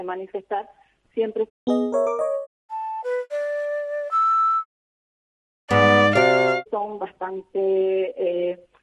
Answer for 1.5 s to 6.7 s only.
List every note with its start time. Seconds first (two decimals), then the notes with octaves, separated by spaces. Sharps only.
1.67 B3 G#4 D#5
1.92 A#4 C#5 E5
2.06 A#4 D6
2.19 C#5 D#5
2.70 A5
3.04 B4
3.31 D5
4.11 E6
5.71 G#2 B3 D5
6.15 C3 F#4 D5 F5